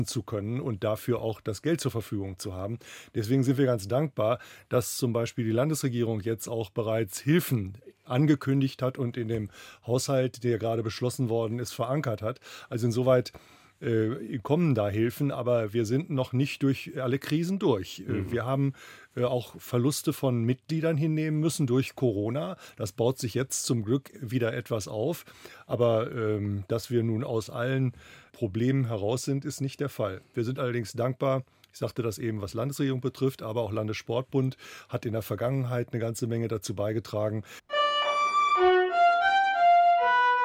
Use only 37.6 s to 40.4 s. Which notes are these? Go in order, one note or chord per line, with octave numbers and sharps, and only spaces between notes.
D5
D6
F#4
F5
G5
F5
B4